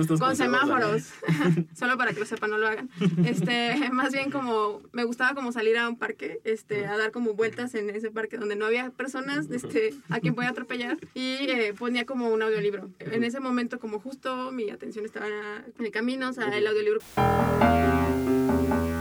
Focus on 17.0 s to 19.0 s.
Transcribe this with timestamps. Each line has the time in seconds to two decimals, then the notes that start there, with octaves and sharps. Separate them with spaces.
17.17 E1 G5
17.39 E2
17.61 E2 F5
17.83 C3
18.06 C3
18.27 C3
18.49 E2
18.71 E2